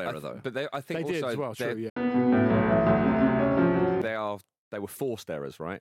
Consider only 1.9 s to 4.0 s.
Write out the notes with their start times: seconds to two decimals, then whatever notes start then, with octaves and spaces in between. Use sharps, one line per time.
1.96 B3
2.14 B2
2.32 A2
2.50 B1
2.68 E3
2.86 D2
3.04 C3
3.21 C3
3.39 C#4
3.57 F3
3.75 F#3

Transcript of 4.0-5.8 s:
they are they were forced errors, right?